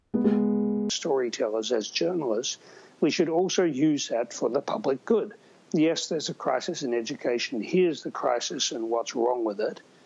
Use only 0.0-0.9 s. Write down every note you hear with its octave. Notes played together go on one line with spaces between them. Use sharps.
G#3 B3
G#3 B3